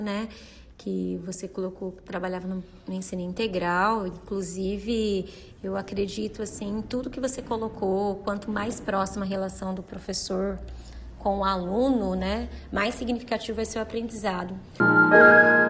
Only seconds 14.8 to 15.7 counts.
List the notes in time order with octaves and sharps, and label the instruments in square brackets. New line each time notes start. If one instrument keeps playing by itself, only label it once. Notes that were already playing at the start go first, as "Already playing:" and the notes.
Already playing: [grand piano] A#2 F3 G#3 D#4 [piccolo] F6
[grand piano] A#3 F4 G#4 D#5 [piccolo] G#6
[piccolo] F6
G#6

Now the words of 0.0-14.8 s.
né? Que você colocou, trabalhava no, no ensino integral, inclusive eu acredito assim, tudo que você colocou, quanto mais próxima a relação do professor com o aluno, né, mais significativo vai ser o aprendizado.